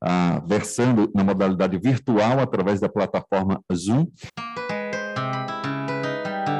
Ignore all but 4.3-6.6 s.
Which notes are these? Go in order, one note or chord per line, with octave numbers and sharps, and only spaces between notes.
A#3
B4
G#3
C5
C3
B5
E4
C#3
B4
D#4
G3
D3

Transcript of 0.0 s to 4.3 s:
versando na modalidade virtual através da plataforma Zoom,